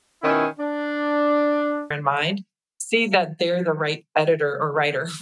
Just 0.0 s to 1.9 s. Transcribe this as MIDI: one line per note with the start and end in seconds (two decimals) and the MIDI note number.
0.22 0.45 47
0.22 0.45 51
0.22 0.45 61
0.22 0.45 64
0.58 1.82 62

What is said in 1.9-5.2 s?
in mind, see that they're the right editor or writer